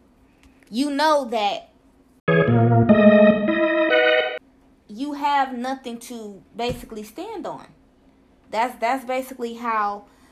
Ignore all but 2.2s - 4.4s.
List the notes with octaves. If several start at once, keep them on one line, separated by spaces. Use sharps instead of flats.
E3 G#4 C#5
A#2 A#3
G#3 A3 D#5
E4 D#5
B4 D#5 F#5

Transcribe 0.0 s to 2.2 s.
You know that